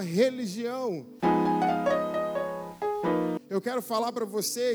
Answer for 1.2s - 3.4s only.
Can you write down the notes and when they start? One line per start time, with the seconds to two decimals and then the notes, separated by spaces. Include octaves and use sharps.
1.22 F3 G#3 B3 D#4 G#5
1.45 G#5
1.62 F#5
1.68 F5
1.86 C#5
1.90 D#5
2.14 D#5
2.35 C#5
2.82 G#4
3.03 F3 A#3 D#4 B4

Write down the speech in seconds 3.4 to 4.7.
eu quero falar para você